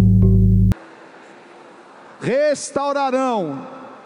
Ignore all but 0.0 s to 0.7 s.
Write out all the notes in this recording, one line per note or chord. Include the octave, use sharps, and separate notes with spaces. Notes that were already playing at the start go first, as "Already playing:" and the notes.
Already playing: G#1 G#2 F#3
G#1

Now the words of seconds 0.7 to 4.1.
restaurarão